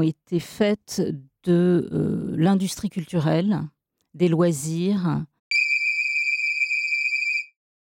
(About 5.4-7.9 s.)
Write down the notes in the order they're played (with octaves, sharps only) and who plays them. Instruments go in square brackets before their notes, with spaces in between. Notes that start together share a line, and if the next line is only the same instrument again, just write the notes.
[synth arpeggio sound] D7 D#7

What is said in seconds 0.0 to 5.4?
été faites de euh, l'industrie culturelle, des loisirs,